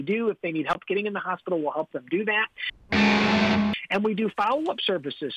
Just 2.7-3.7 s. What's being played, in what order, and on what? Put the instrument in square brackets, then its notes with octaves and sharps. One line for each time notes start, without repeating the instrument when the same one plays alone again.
[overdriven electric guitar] F#2 A3 [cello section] G#3